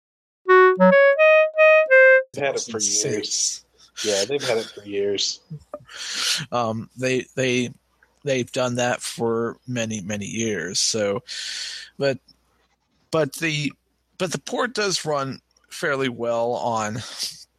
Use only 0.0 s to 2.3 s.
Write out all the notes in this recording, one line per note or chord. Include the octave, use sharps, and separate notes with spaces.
F#4
F#3
C#5
D#5
D#5
C5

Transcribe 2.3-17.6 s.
They've had it for years. Yeah, they've had it for years. Um, they they they've done that for many many years. So, but but the but the port does run fairly well on